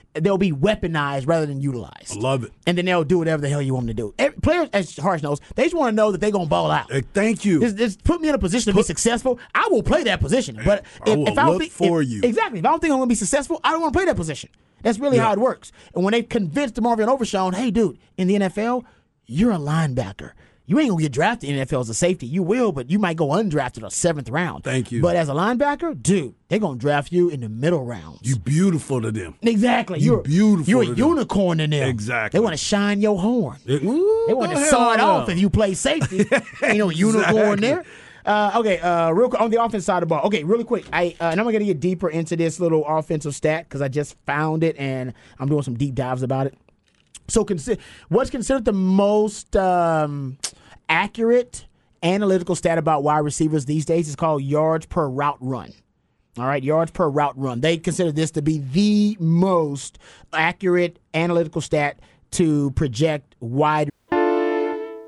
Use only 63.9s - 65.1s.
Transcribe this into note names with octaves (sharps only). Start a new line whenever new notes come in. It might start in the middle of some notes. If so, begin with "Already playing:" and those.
D4 E4 F4 A4 A5